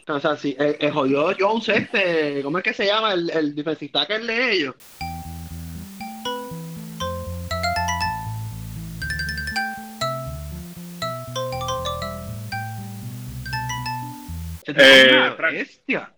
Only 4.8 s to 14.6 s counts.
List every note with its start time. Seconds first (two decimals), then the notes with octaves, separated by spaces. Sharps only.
5.01 E2 G5
5.25 E2
5.51 E2
5.75 G3
6.00 A3 G5
6.25 C4 B4 B5
6.51 E3
6.76 A3
7.00 F2 C5 C6
7.27 F2
7.51 F2 E5 E6
7.63 F5 F6
7.76 F2 A5 A6
7.88 B5 B6
8.01 A1 A5 A6
8.26 A2
8.51 A1
8.76 E3
9.01 D2 G6
9.10 A6
9.19 G6
9.27 A3 A6
9.38 G6
9.47 A6
9.52 A3 G5 G6
9.77 A3
10.01 C3 E5 E6
10.26 D2
10.52 F3
10.76 F3
11.02 B2 E5 E6
11.27 B2
11.36 C5 C6
11.52 E1 G5
11.61 D6
11.68 C5 C6
11.77 E1
11.85 D5 D6
12.02 G3 E5 E6
12.27 A2
12.52 A2 G5 G6
12.78 G3
13.02 B2
13.27 C2
13.46 G6
13.53 B2 A5 A6
13.69 B5 B6
13.78 B3
13.86 A5 A6
14.02 D4
14.28 E2